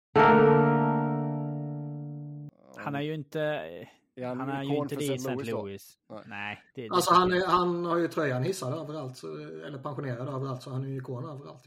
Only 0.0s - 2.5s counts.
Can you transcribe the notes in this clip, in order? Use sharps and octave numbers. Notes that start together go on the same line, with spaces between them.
D3 A3 A#3 A#4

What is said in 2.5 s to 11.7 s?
Han är ju inte... är han, Han är ju inte det i St. Louis. Nej. Nej. det, det Alltså han, är, han har ju tröjan hissad överallt, så, eller pensionerad överallt, så han är ju ikon överallt.